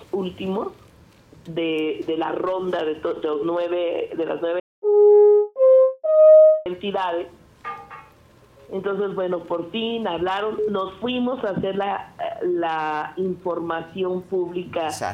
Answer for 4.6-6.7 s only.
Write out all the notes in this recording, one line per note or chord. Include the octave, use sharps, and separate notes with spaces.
G#4
C5
D#5